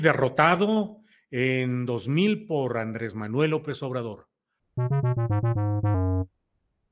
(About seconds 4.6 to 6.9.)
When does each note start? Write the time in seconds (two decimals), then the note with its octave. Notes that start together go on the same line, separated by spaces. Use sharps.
4.77 B2
4.90 C#3
5.03 B2
5.17 A#2
5.30 G#2
5.43 A#2
5.55 G#2
5.83 G#2
5.94 F#2